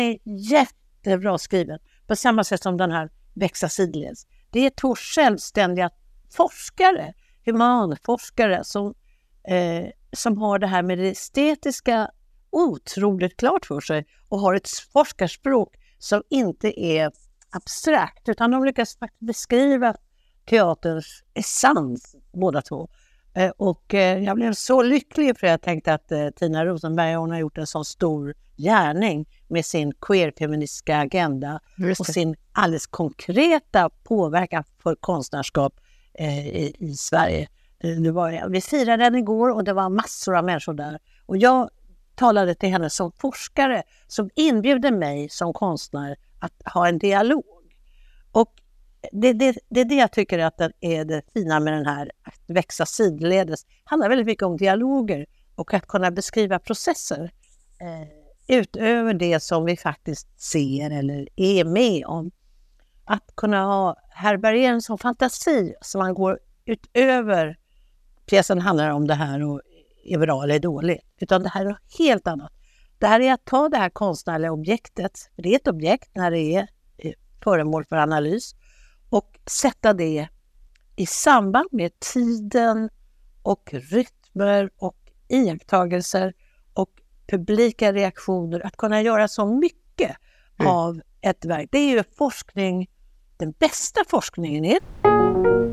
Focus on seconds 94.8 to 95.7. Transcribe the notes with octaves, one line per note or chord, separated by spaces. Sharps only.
A#2 G#4
F#3
F#3
A#4
A#2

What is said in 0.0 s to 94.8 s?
är jättebra skriven, på samma sätt som den här Växa sidledes. Det är två självständiga forskare, humanforskare, som, eh, som har det här med det estetiska otroligt klart för sig och har ett forskarspråk som inte är abstrakt, utan de lyckas faktiskt beskriva teaterns essens, båda två. Eh, Och eh, jag blev så lycklig för jag tänkte att eh, Tina Rosenberg hon har gjort en sån stor gärning med sin queer-feministiska agenda och sin alldeles konkreta påverkan för konstnärskap i, i Sverige. Det var, vi firade den igår och det var massor av människor där. Och jag talade till henne som forskare som inbjuder mig som konstnär att ha en dialog. Och det, det, det är det jag tycker att det är det fina med den här att växa sidledes. Det handlar väldigt mycket om dialoger och att kunna beskriva processer eh, utöver det som vi faktiskt ser eller är med om. Att kunna ha härbärgera en sån fantasi så man går utöver pjäsen handlar om det här och är bra eller dåligt, utan det här är något helt annat. Det här är att ta det här konstnärliga objektet, för det är ett objekt när det är eh, föremål för analys, sätta det i samband med tiden och rytmer och iakttagelser och publika reaktioner. Att kunna göra så mycket Mm. av ett verk. Det är ju forskning, den bästa forskningen är